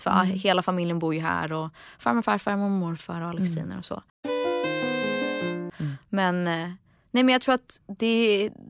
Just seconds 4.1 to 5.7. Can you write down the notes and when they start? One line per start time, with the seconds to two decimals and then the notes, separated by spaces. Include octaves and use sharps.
4.25 D4 B4
4.44 F4
4.63 D#3 C5
4.82 B3
5.02 G#3
5.21 D4
5.41 F3